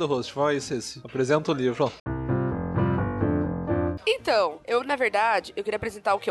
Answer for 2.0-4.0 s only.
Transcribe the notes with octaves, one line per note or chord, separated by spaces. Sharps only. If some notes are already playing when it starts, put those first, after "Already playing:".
C2
C3 G3 F4
F1
F2 C3 G3 F4
G1
F2 D3 A3 D4
F1
F2 F3 D4